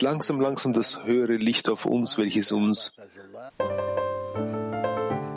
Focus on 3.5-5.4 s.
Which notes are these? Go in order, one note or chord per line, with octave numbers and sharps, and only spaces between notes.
G2 G3 D4 C5
D5
C5
D5
C5
A2 A3 D4 A4
A4
F5
C5
A4
D3 A3 D4 G4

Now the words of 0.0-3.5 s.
langsam, langsam das höhere Licht auf uns, welches uns